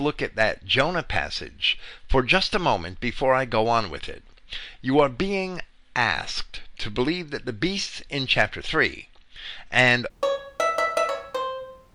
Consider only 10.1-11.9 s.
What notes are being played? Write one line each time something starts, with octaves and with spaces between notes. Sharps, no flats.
C#5
E5
E5
E5
C#5
C5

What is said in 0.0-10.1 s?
look at that Jonah passage for just a moment before I go on with it. You are being asked to believe that the beasts in chapter 3 and